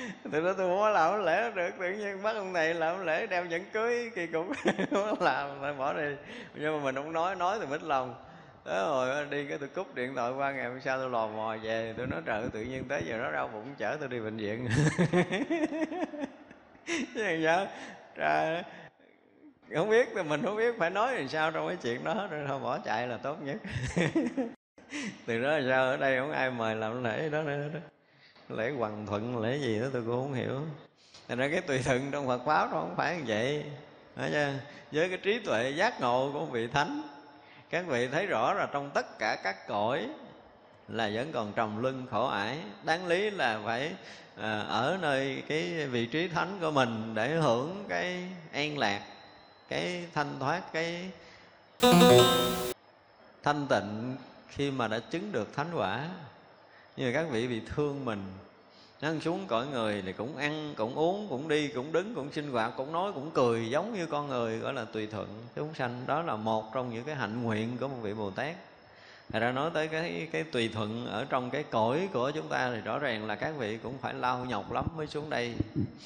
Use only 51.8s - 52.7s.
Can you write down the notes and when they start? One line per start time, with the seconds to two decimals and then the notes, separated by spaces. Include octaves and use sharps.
51.83 B3
51.92 F3
52.01 B3
52.10 B2
52.18 C4